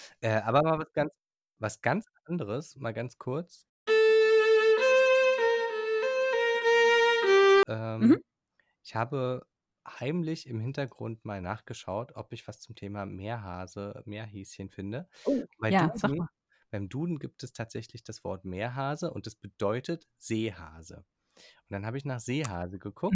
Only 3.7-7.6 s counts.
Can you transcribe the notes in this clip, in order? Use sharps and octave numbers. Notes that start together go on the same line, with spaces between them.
A4
C5
A#4
A4
C5
A#4
A#4
G4